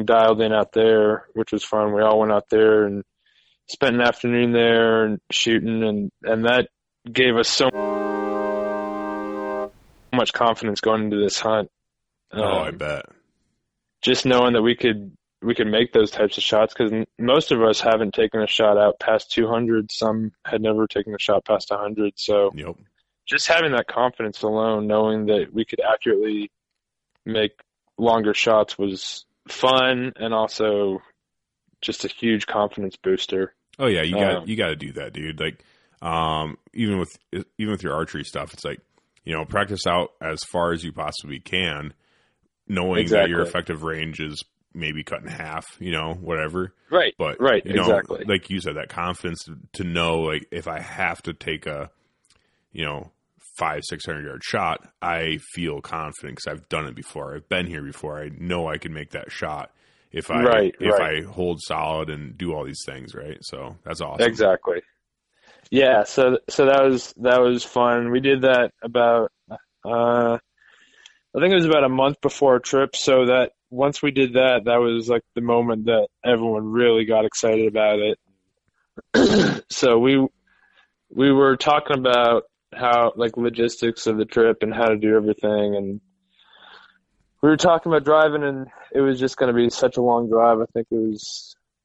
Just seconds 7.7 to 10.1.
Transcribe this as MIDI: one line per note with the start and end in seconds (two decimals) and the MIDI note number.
7.73 9.64 56
7.73 9.64 63
7.73 9.64 67
7.73 9.64 72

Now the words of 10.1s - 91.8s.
much confidence going into this hunt. Oh, I Um, bet. just knowing that we could we could make those types of shots because most of us haven't taken a shot out past 200. Some had never taken a shot past 100. So Yep. just having that confidence alone, knowing that we could accurately make longer shots was fun and also just a huge confidence booster. Oh yeah, you got Um, you got to do that, dude. Like, um, even with even with your archery stuff, it's like you know, practice out as far as you possibly can, knowing that your effective range is maybe cut in half. You know, whatever. Right. But Right, you know, exactly. like you said, that confidence to, to know, like, if I have to take a, you know, five six hundred yard shot, I feel confident because I've done it before. I've been here before. I know I can make that shot if I Right, if right. I hold solid and do all these things. Right. So that's awesome. Exactly. Yeah, so so that was that was fun. We did that about uh I think it was about a month before our trip, so that once we did that, that was like the moment that everyone really got excited about it. so we we were talking about how like logistics of the trip and how to do everything and we were talking about driving and it was just going to be such a long drive. I think it was